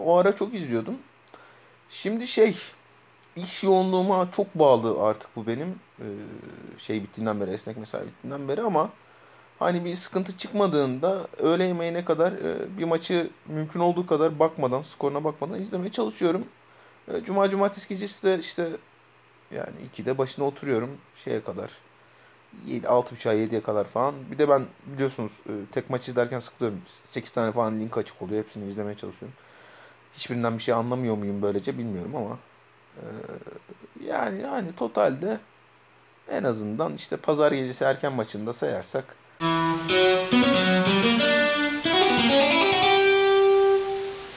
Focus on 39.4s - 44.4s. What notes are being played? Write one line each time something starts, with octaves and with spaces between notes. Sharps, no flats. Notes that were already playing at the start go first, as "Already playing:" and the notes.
Already playing: E3
F#3
B3
C#4
F#3
G3
A#3
D4
E4
F#4
G4
B3
A#3
C#4
D4
E4
G4
F#4
G4